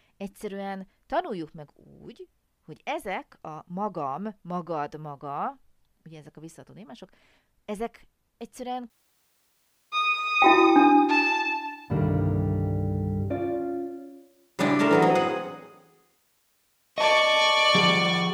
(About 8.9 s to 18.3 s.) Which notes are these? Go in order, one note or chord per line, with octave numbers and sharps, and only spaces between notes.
D#6
E4 F#4 G5
D4
A5
C2 G2 D3 D#3 G3 A#3
C#4 F4 D5
C#3 G3 G#3 D4 E4 G4
A3 A#4 C#5 A5 C6
E3 F#3 G#4
C4 D#5
G#4 F#5
D5 D#5 A5 C#6
F3 G4 G#4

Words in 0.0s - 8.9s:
egyszerűen tanuljuk meg úgy, hogy ezek a magam, magad, maga, ugye ezek a visszató némások, ezek egyszerűen